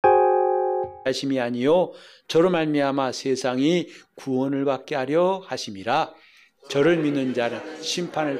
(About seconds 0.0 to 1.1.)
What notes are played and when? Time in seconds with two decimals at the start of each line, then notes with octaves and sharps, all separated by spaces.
0.04 F#4 G#4 C5 G5 G#5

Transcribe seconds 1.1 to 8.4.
하심이 아니요 저로 말미암아 세상이 구원을 받게 하려 하심이라. 저를 믿는 자는 심판을